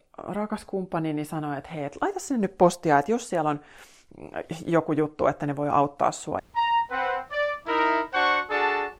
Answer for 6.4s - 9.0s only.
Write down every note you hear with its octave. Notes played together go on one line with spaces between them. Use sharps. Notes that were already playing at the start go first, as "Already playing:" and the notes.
A#5
C4 B4 F#5
D5
D#4 E4 A#4
D4 F#4 C5 F#5 C#6
D4 F#4 G#4 A4 D5 A5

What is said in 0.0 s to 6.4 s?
rakas kumppanini sanoi, että hei, et laita sinne nyt postia, että jos siellä on joku juttu, että ne voi auttaa sua.